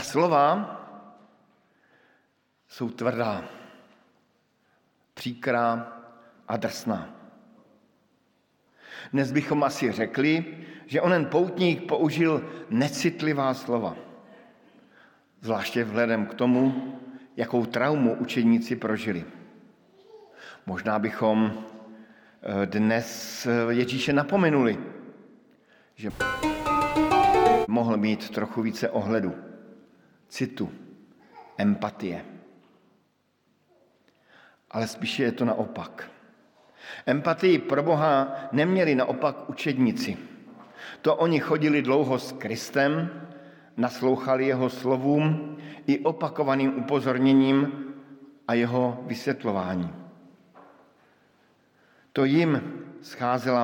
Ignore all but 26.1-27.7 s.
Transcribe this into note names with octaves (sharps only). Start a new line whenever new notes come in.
C4 F#6
D#4
D4 D#6
D4
D#4
F#4 G5
G4
F#4 A4
A#3